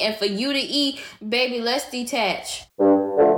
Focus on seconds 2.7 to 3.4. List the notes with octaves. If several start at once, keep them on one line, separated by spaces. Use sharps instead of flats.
G2
D3 F3 A3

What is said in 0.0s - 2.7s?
and for you to eat, baby, let's detach.